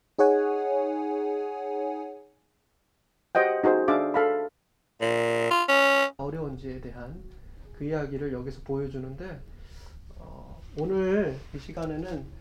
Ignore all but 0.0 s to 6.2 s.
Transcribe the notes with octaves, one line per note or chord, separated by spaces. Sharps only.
D#4 G#4 C#5 F#5 G#5
F#4 G4 C5 D#5 F#5 G5
D#4 F#4 G#4 C5
D4 G#4 E5 F5 D6
A4 F5 B5
A#2
F4
C#4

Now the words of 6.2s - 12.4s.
어려운지에 대한 그 이야기를 여기서 보여주는데 어, 오늘 이 시간에는